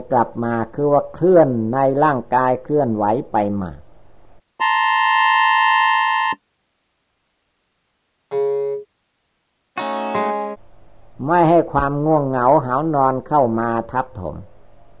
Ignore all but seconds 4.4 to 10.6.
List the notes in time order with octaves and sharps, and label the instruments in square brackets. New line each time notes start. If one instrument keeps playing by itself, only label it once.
[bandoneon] A5 A#5 C6
[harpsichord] C#3
[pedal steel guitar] A3 D#4 F#4 [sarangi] C#4
[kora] G#3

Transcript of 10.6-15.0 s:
ไม่ให้ความง่วงเหงาหานอนเข้ามาทับถม